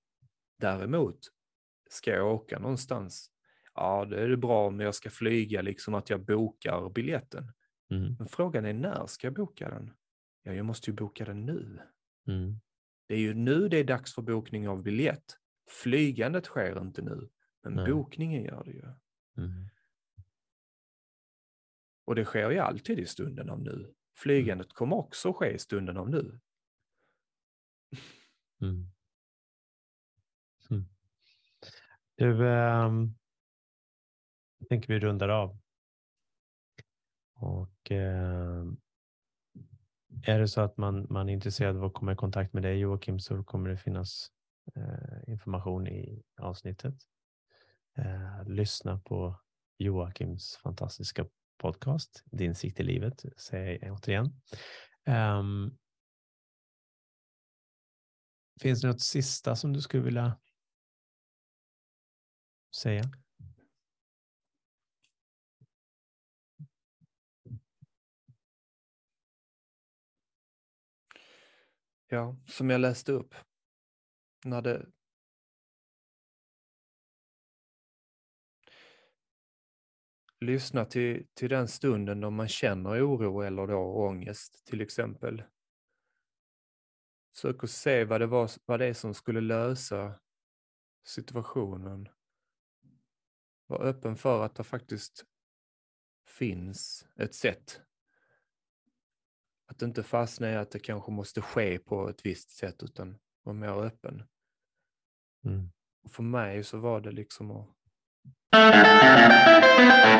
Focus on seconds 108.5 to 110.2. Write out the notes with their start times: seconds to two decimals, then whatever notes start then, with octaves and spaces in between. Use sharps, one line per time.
108.54 A3
108.73 G#2
108.85 A4
109.01 C3
109.16 A#2
109.31 G5
109.46 E4
109.63 C5
109.78 B3
109.90 G5
110.03 A2